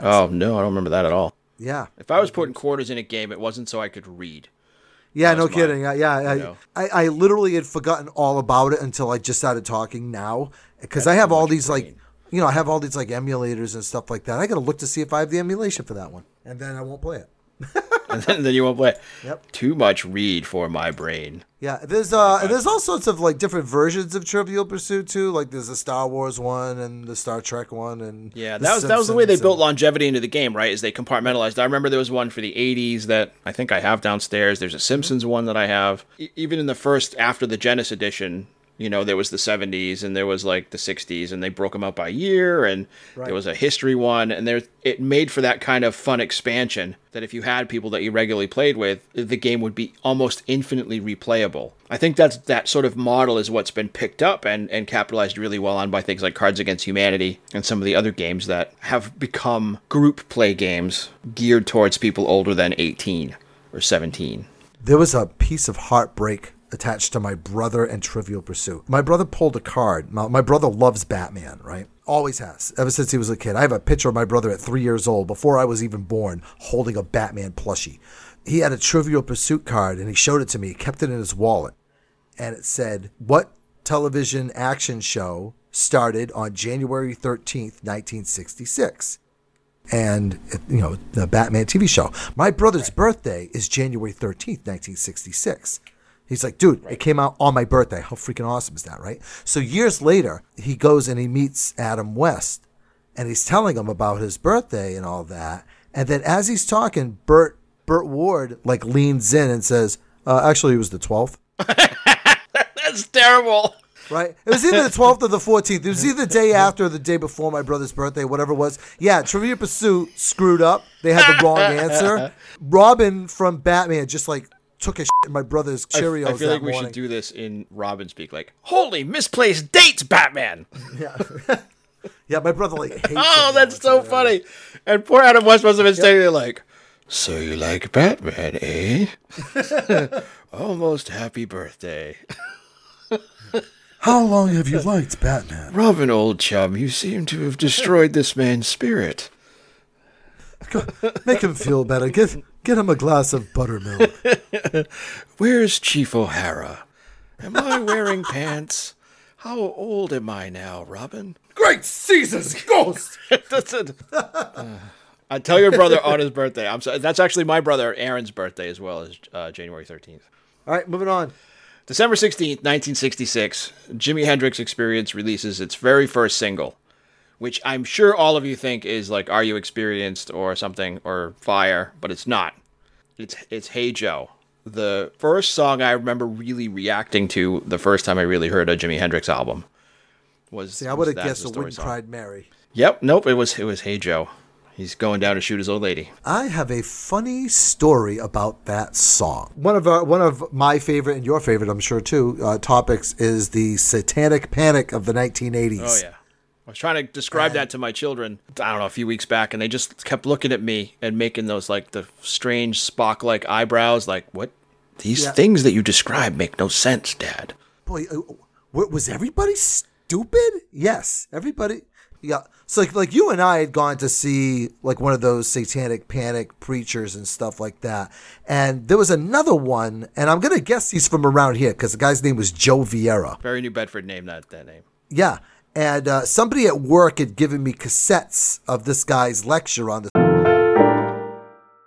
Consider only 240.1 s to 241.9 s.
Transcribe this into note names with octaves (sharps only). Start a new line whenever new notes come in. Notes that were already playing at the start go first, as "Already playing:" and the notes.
F2 C3 D#3 F4 A4
F4 A4
A2 G3 D4 G4 A#4